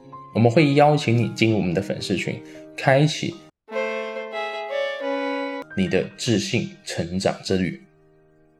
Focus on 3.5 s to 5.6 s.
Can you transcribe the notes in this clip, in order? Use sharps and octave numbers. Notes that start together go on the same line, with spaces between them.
A3 C5
G#4 E5
C#5 D5
C#4 B4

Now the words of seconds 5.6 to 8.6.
你的自信成长之旅。